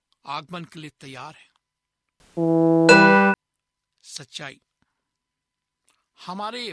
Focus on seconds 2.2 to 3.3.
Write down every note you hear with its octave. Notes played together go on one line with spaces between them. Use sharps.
E3
G3 B4 F#6 E7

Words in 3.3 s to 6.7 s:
सच्चाई। हमारे